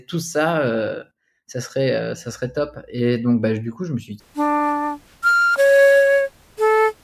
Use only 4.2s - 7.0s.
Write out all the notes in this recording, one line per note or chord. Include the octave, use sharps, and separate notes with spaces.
D4
F6
C#5
A4